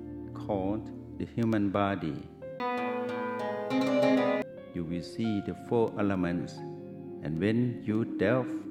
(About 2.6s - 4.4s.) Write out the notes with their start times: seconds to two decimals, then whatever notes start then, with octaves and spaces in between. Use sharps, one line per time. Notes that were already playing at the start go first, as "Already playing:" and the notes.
Already playing: B3
2.77 A2
3.09 A2
3.39 G#3
3.70 G#3 C4
3.81 C4
3.87 D4
4.02 G#3 C4
4.17 B3